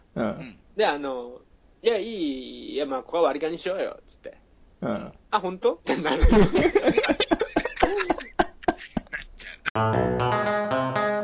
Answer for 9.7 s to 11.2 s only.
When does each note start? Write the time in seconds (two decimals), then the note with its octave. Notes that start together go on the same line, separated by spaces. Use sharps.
9.75 A2
9.93 B1
10.20 B2
10.32 G#3
10.46 G#3
10.71 C3
10.96 G#3